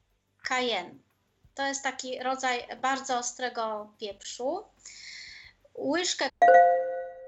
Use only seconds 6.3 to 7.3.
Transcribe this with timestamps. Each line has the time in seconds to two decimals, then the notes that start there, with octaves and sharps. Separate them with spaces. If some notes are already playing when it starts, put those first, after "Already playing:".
6.42 F5
6.48 C5
6.54 F5